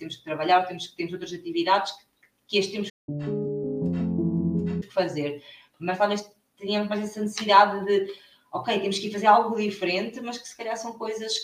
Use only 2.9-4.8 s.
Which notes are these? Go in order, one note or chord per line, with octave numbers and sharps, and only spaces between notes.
D3
G#3
G#3
C4
F2
A3
E3
F2
G#3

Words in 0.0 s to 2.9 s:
temos que trabalhar, temos, temos outras atividades que, que as temos